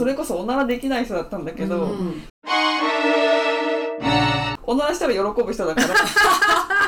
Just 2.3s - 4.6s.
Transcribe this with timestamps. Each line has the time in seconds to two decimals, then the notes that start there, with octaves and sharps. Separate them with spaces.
2.48 D#4 F#5 G#5 C6 C#6
2.81 D4 D#4 A#4 E5
4.02 A#1 C#3 D4 F#5 A#5 E6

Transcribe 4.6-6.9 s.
おならしたら喜ぶ人だから